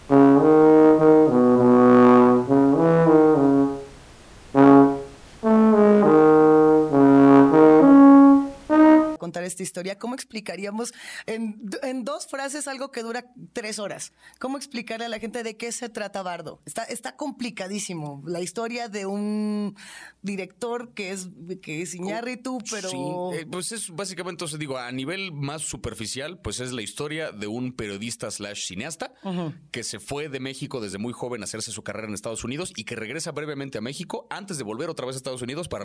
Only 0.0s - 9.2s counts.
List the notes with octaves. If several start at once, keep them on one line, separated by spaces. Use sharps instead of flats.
C#3
D#3
D#3
B2
B2
C#3
E3
D#3
C#3
C#3
A3
G#3
D#3
C#3
D#3
C#4
D#4